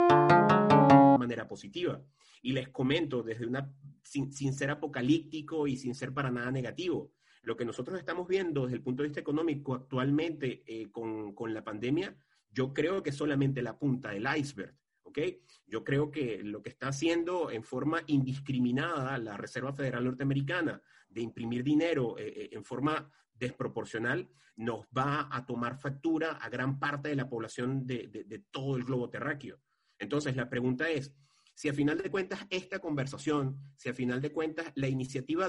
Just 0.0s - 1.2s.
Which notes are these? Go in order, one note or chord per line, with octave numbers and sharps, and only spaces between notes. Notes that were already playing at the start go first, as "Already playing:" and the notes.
Already playing: F4
D3
F3 G#3
F#3
D3 C#4
C#3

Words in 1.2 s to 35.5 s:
manera positiva. Y les comento desde una, sin, ser apocalíptico y sin ser para nada negativo, lo que nosotros estamos viendo desde el punto de vista económico actualmente eh, con, con la pandemia, yo creo que solamente la punta del iceberg. ¿Ok? Yo creo que lo que está haciendo en forma indiscriminada la Reserva Federal Norteamericana de imprimir dinero eh, eh, en forma desproporcional nos va a tomar factura a gran parte de la población de, todo el globo terráqueo. Entonces, la pregunta es, si a final de cuentas esta conversación, si a final de cuentas la iniciativa